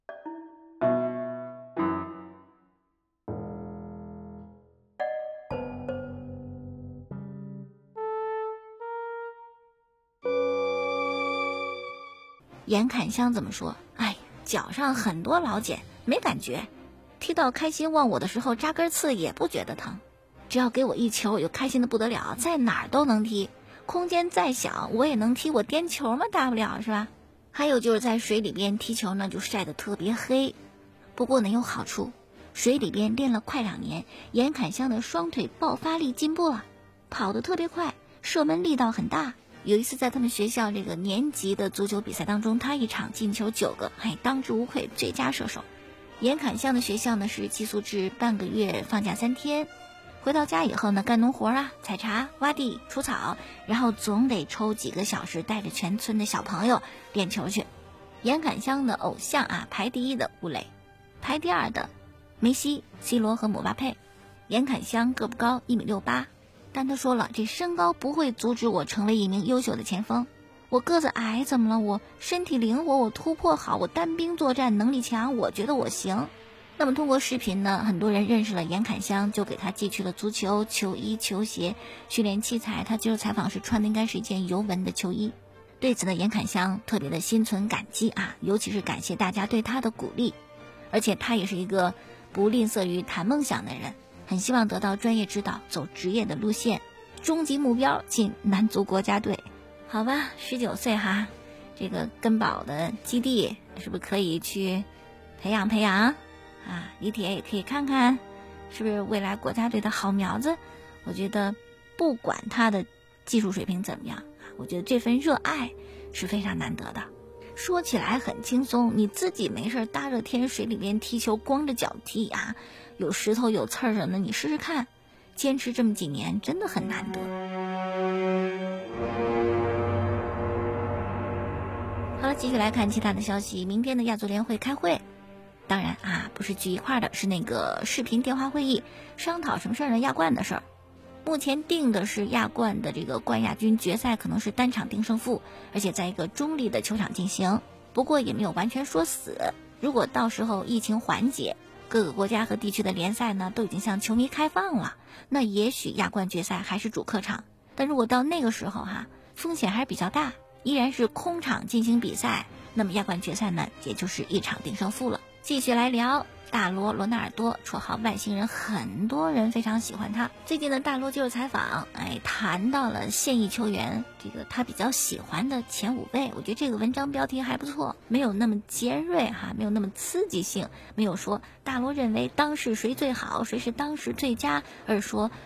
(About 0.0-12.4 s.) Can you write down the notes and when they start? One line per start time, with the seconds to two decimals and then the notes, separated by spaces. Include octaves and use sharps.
0.09 D5
0.26 E4
0.81 B2 E5 C#6
1.77 F#2 E3
3.28 E1
5.00 D5 D#5 F#5
5.51 F#1 G2 B3 B4 C5 A5
5.89 C5
7.11 C#3 G3
7.97 A4
8.81 A#4
10.25 F#2 C#4 B4 D6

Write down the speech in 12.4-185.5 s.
严侃香怎么说？哎，脚上很多老茧。没感觉，踢到开心忘我的时候扎根刺也不觉得疼，只要给我一球，我就开心的不得了，在哪儿都能踢，空间再小我也能踢，我颠球嘛，大不了是吧？还有就是在水里边踢球呢，就晒得特别黑，不过呢有好处，水里边练了快两年，严侃香的双腿爆发力进步了，跑得特别快，射门力道很大。有一次在他们学校这个年级的足球比赛当中，他一场进球九个，哎，当之无愧最佳射手。严坎乡的学校呢是寄宿制，半个月放假三天，回到家以后呢干农活啊，采茶、挖地、除草，然后总得抽几个小时带着全村的小朋友练球去。严坎乡的偶像啊，排第一的吴磊，排第二的 梅西、C 罗和姆巴佩。严坎乡个不高，一米六八，但他说了，这身高不会阻止我成为一名优秀的前锋。我个子矮怎么了？我身体灵活，我突破好，我单兵作战能力强，我觉得我行。那么通过视频呢，很多人认识了严侃香，就给他寄去了足球球衣、球鞋、训练器材。他接受采访时穿的应该是一件尤文的球衣。对此呢，严侃香特别的心存感激啊，尤其是感谢大家对他的鼓励。而且他也是一个不吝啬于谈梦想的人，很希望得到专业指导，走职业的路线，终极目标进男足国家队。好吧，十九岁哈，这个根宝的基地是不是可以去培养培养啊？李铁也可以看看，是不是未来国家队的好苗子？我觉得不管他的技术水平怎么样，我觉得这份热爱是非常难得的。说起来很轻松，你自己没事大热天水里面踢球，光着脚踢啊，有石头有刺儿什么的，你试试看，坚持这么几年真的很难得。好了，继续来看其他的消息。明天的亚足联会开会，当然啊，不是聚一块儿的，是那个视频电话会议，商讨什么事儿呢？亚冠的事儿。目前定的是亚冠的这个冠亚军决赛可能是单场定胜负，而且在一个中立的球场进行。不过也没有完全说死。如果到时候疫情缓解，各个国家和地区的联赛呢都已经向球迷开放了，那也许亚冠决赛还是主客场。但如果到那个时候哈，风险还是比较大。依然是空场进行比赛，那么亚冠决赛呢，也就是一场定胜负了。继续来聊。大罗罗纳尔多，绰号外星人，很多人非常喜欢他。最近的大罗接受采访，哎，谈到了现役球员，这个他比较喜欢的前五位。我觉得这个文章标题还不错，没有那么尖锐哈，没有那么刺激性，没有说大罗认为当时谁最好，谁是当时最佳，而说